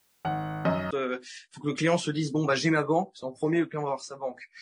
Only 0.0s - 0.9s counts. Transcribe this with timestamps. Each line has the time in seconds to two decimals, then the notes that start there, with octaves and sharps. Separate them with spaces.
0.25 G#1 F#5
0.65 F#2 D#5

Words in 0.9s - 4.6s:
Il euh, faut que le client se dise bon bah j'ai ma banque. C'est en premier le client va avoir sa banque.